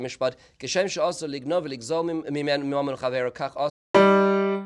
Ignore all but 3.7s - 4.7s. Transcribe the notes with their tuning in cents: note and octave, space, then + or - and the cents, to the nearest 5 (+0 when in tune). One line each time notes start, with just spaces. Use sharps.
G3 +0 D#4 +10 D5 +0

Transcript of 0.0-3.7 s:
Mishpat,